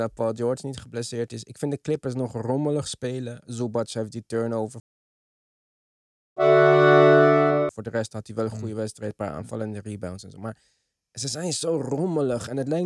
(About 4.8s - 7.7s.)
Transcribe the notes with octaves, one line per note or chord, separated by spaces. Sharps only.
D3 F#4 D5 E5 F#5